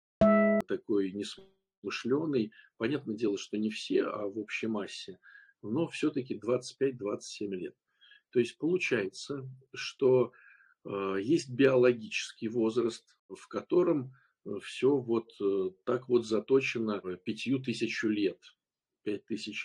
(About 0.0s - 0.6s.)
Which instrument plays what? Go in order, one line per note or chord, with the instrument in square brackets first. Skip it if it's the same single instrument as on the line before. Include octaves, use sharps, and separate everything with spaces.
[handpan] G#3 E5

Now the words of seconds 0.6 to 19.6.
такой несмышленый. Понятное дело, что не все, а в общей массе. Но все-таки 25-27 лет. То есть получается, что э, есть биологический возраст, в котором все вот э, так вот заточено пятью тысячу лет. Пять тысяч